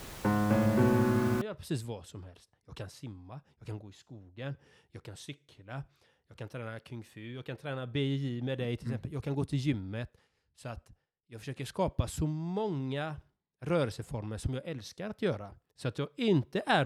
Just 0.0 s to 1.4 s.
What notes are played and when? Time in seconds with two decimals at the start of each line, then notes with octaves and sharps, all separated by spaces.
0.24 G#2
0.51 A2
0.77 B2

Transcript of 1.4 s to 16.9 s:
jag göra precis vad som helst. Jag kan simma, jag kan gå i skogen, jag kan cykla, jag kan träna kung fu, jag kan träna BJJ med dig till Mm. exempel. Jag kan gå till gymmet. Så att jag försöker skapa så många rörelseformer som jag älskar att göra. Så att jag inte är